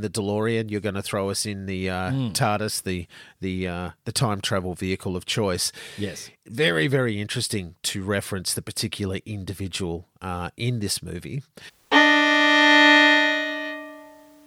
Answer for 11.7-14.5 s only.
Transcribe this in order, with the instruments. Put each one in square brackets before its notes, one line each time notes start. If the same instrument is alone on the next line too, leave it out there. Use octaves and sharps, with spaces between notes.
[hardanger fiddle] D4 D#5